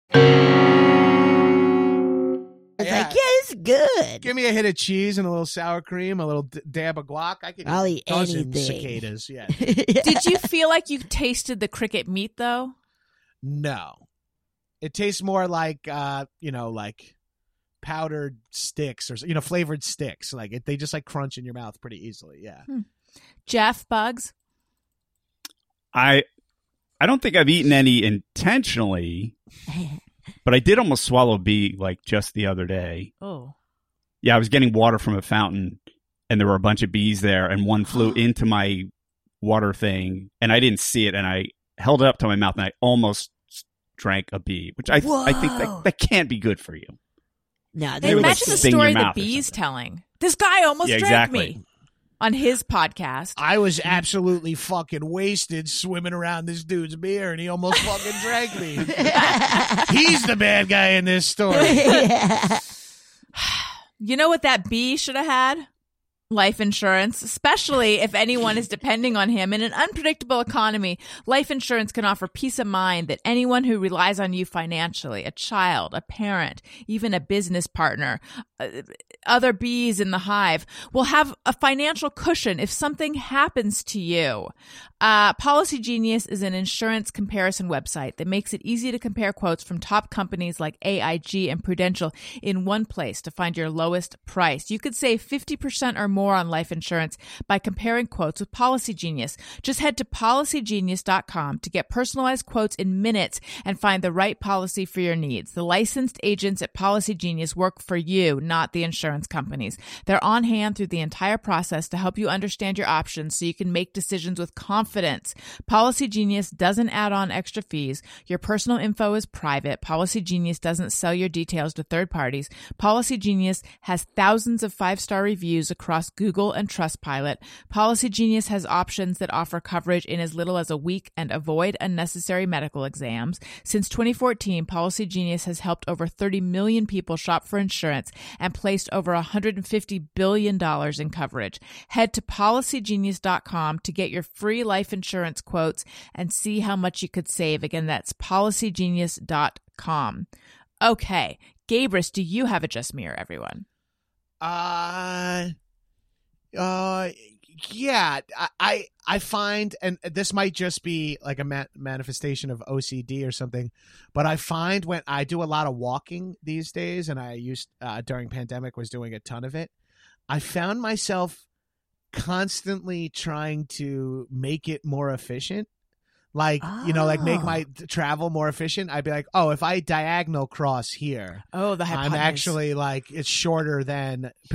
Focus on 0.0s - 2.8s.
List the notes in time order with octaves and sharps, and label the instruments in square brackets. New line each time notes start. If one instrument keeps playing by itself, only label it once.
[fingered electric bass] C#3 [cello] F#3 C#4 [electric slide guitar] C4 F#4 [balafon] A#4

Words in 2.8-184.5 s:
was yeah. like, yeah, this is good. Give me a hit of cheese and a little sour cream, a little d- dab of guac. I could I'll eat eat a dozen anything. cicadas. Yeah. Did you feel like you tasted the cricket meat though? No. It tastes more like uh, you know, like powdered sticks or you know, flavored sticks. Like it, they just like crunch in your mouth pretty easily. Yeah. Jeff Bugs? I I don't think I've eaten any intentionally, but I did almost swallow a bee like just the other day. Oh. Yeah, I was getting water from a fountain and there were a bunch of bees there, and one flew into my water thing, and I didn't see it, and I held it up to my mouth, and I almost drank a bee, which I I think that, that can't be good for you. No, They Hey, would, like, imagine the story the bee's telling. This guy almost Yeah, drank exactly. me on his podcast. I was absolutely fucking wasted swimming around this dude's beer, and he almost fucking drank me. He's the bad guy in this story. You know what that bee should have had? Life insurance, especially if anyone is depending on him in an unpredictable economy. Life insurance can offer peace of mind that anyone who relies on you financially, a child, a parent, even a business partner, other bees in the hive will have a financial cushion if something happens to you. Uh, Policy Genius is an insurance comparison website that makes it easy to compare quotes from top companies like AIG and Prudential in one place to find your lowest price. You could save 50% or more on life insurance by comparing quotes with Policy Genius. Just head to policygenius.com to get personalized quotes in minutes and find the right policy for your needs. The licensed agents at Policy Genius work for you, not the insurance companies. They're on hand through the entire process to help you understand your options so you can make decisions with confidence. Policy Genius doesn't add on extra fees. Your personal info is private. Policy Genius doesn't sell your details to third parties. Policy Genius has thousands of five-star reviews across Google and Trustpilot. Policy Genius has options that offer coverage in as little as a week and avoid unnecessary medical exams. Since 2014, Policy Genius has helped over 30 million people shop for insurance and placed over $150 billion in coverage. Head to policygenius.com to get your free life insurance quotes and see how much you could save. Again, that's policygenius.com. Okay. Gabrus, do you have a just mirror, everyone? Uh, uh, yeah. I, I, find, and this might just be like a ma- manifestation of OCD or something, but I find when I do a lot of walking these days, and I used uh, during pandemic was doing a ton of it. I found myself constantly trying to make it more efficient. Like, you know, like make Oh. my travel more efficient. I'd be like, oh, if I diagonal cross here, Oh, the I'm actually like it's shorter than